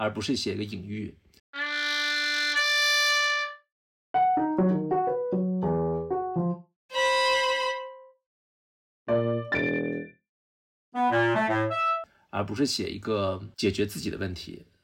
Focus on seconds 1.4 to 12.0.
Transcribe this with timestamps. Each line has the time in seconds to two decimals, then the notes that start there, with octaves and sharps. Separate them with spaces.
1.55 D4
2.55 D5
4.14 F#5
4.37 D#4
4.58 F#3
4.70 D#3
4.91 F#4
5.07 B4
5.32 F#3
5.62 E2
6.10 F#4
6.36 F3
6.93 C5 B5
9.08 A#2 D5
9.52 E1 A6 D7
10.95 B3
11.11 A#2
11.35 A3
11.49 A2
11.71 E5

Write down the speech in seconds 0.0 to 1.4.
而不是写一个隐喻，